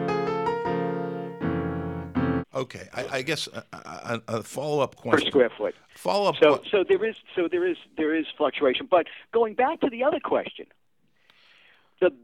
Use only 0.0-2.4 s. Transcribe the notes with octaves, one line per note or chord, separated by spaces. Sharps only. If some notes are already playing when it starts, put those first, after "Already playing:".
Already playing: C#3 F3 A3
G#4 G#5
A4 A5
A#4 A#5
C#3 F3 A3 A#4 A#5
F2 C3 E3 A3 C#4
F2 C3 E3 A3 C#4